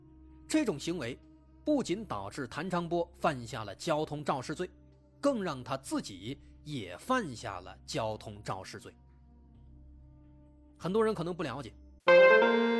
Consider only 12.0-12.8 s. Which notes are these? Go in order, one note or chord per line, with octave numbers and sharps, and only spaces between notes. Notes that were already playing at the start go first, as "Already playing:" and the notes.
F3 C5
G3
A3
A#3